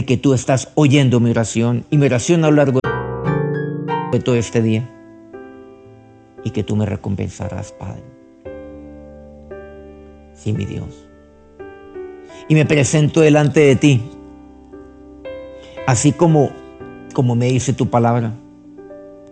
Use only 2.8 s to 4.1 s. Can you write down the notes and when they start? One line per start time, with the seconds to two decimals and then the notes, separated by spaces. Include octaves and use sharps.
2.84 C2 B2 A#4 B4 D6 G6
3.24 D3 F3 C#4 D4 G4 A6
3.54 G#6
3.88 A#4 G5 A5 A#5 C6